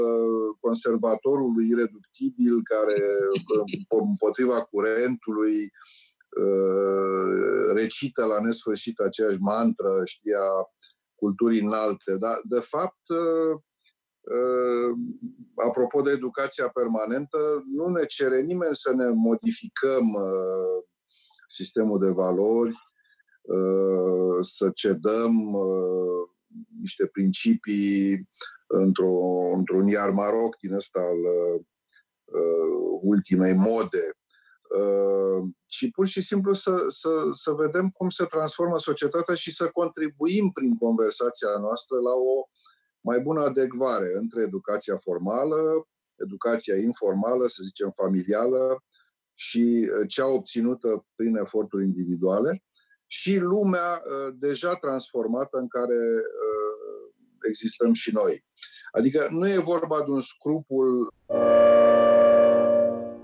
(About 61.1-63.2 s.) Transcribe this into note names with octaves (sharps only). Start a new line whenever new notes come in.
G2 A#2 C#5 D5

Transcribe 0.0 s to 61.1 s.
uh, conservatorului ireductibil care uh, împotriva curentului uh, recită la nesfârșit aceeași mantră, știa culturii înalte, dar de fapt uh, Uh, apropo de educația permanentă, nu ne cere nimeni să ne modificăm uh, sistemul de valori, uh, să cedăm niște principii într-o, într-un iar maroc din ăsta al ultimei mode, și pur și simplu să, să, să vedem cum se transformă societatea și să contribuim prin conversația noastră la o mai bună adecvare între educația formală, educația informală, să zicem familială, și uh, cea obținută prin eforturi individuale și lumea uh, deja transformată în care uh, existăm și noi. Adică nu e vorba de un scrupul